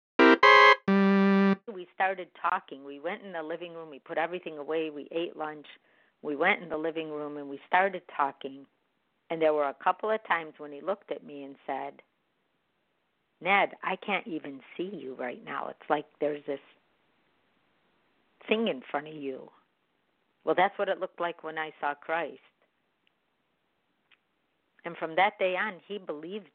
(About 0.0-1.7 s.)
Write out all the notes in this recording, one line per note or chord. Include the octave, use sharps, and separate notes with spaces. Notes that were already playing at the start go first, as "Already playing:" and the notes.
C4 E4 G4 A#4
G#4 C5 C#5 B5 C6
G3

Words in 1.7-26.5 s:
we started talking. We went in the living room, we put everything away, we ate lunch. We went in the living room and we started talking. And there were a couple of times when he looked at me and said, Ned, I can't even see you right now. It's like there's this thing in front of you. Well, that's what it looked like when I saw Christ. And from that day on, he believed